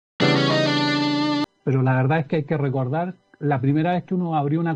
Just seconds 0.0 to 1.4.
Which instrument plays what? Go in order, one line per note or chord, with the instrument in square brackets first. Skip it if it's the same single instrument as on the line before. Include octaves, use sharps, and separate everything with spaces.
[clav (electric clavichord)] C#3 E3 G3 B3 [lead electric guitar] D4
[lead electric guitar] C#4
D#4
D4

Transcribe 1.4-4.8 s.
Pero la verdad es que hay que recordar la primera vez que uno abrió una